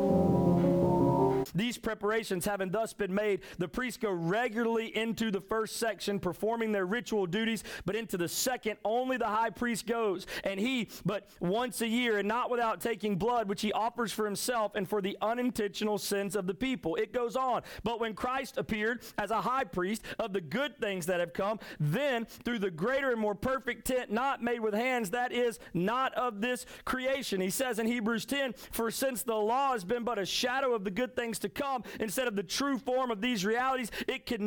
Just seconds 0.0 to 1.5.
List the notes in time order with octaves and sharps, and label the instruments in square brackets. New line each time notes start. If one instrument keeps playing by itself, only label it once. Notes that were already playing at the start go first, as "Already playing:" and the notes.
Already playing: [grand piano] G3 C#4
F2
C#3
F3
C#4
C#2
C#3
G4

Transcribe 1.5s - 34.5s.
These preparations having thus been made, the priests go regularly into the first section, performing their ritual duties, but into the second, only the high priest goes. And he, but once a year, and not without taking blood, which he offers for himself and for the unintentional sins of the people. It goes on. But when Christ appeared as a high priest of the good things that have come, then through the greater and more perfect tent, not made with hands, that is not of this creation. He says in Hebrews 10, For since the law has been but a shadow of the good things to come, instead of the true form of these realities, it can